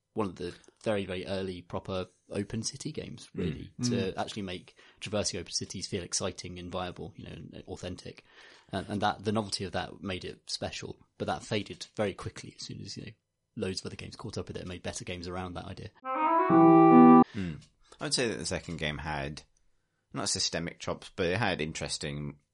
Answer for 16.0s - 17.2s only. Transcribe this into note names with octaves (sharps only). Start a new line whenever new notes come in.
C4
D#4
E4
F#4
E3 G4
B3